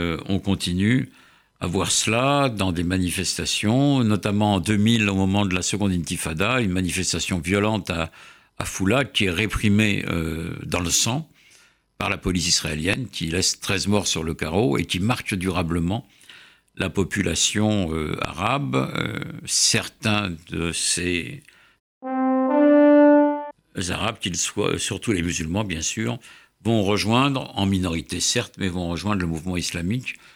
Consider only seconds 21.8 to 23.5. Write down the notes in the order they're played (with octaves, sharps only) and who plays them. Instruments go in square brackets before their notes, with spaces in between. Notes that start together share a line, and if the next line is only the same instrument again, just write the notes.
[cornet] C4
D4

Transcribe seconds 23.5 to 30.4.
Arabes, qu'ils soient, surtout les musulmans bien sûr, vont rejoindre, en minorité certes, mais vont rejoindre le mouvement islamique,